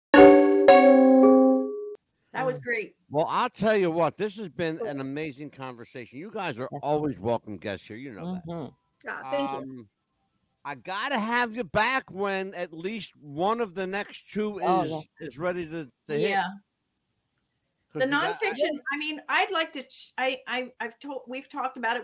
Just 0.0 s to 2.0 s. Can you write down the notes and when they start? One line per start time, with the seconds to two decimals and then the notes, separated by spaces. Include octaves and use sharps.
0.14 D4 D#4 G4 B4 C#5 F#5
0.68 C4 C#5 F#5
1.23 G#4